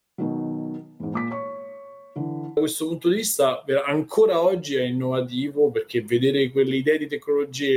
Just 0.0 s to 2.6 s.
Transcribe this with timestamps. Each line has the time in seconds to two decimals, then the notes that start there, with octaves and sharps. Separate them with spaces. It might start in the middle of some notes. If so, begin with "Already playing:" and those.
0.18 B2 D#3 F#3
1.00 E2 G#2
1.14 A#2 D6 B6
1.31 C#5 C#6
2.16 D3 E3